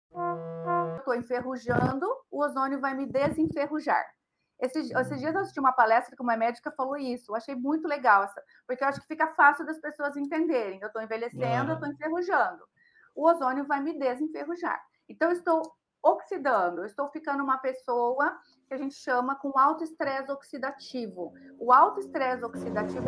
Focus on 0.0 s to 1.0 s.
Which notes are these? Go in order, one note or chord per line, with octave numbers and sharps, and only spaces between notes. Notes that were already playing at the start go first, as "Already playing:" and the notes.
E3 F4
F4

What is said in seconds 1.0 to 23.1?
estou enferrujando, o ozônio vai me desenferrujar. Esses, esses dias eu assisti uma palestra que uma médica falou isso. Eu achei muito legal, essa, porque eu acho que fica fácil das pessoas entenderem. Eu estou envelhecendo, eu estou enferrujando. O ozônio vai me desenferrujar. Então, eu estou oxidando, eu estou ficando uma pessoa que a gente chama com alto estresse oxidativo. O alto estresse oxidativo